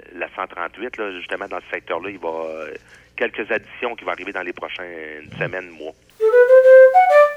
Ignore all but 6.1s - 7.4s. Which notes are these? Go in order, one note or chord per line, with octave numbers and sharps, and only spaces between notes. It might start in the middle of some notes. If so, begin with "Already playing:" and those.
A4
B4
C5
C5
F#5
D5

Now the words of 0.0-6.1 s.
la 138, là, justement, dans ce secteur-là, il va euh, quelques additions qui vont arriver dans les prochaines semaines, mois.